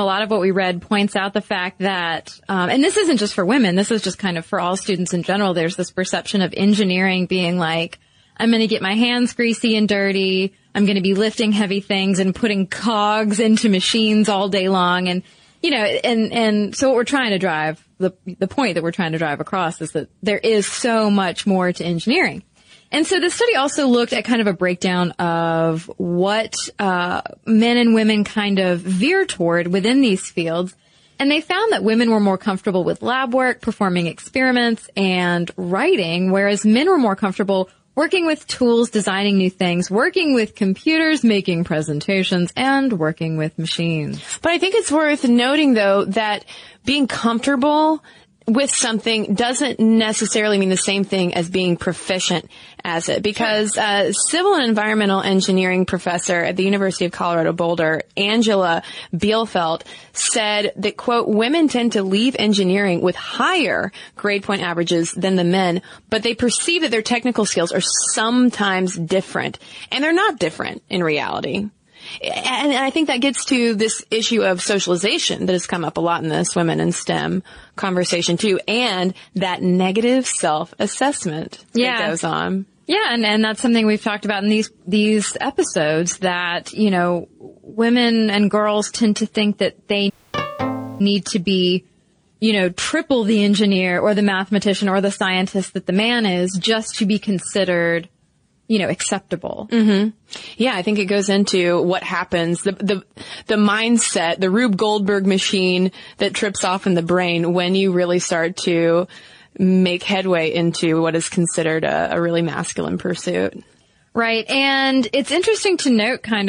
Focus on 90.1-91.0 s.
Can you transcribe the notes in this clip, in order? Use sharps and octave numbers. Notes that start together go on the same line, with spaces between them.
C#5 D5
A2 C4